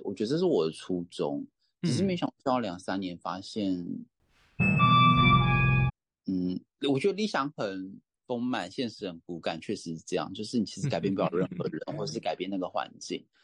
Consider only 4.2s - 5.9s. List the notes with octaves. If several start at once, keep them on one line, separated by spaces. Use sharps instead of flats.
D#3 G3 A3 E7
B2 E3 F#3 D6
F1 C2 A2
G#5